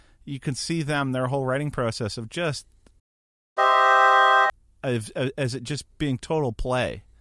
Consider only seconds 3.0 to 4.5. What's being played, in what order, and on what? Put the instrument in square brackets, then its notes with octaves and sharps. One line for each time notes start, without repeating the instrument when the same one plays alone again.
[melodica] G4 C5 D#5 E5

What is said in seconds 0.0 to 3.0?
you can see them their whole writing process of just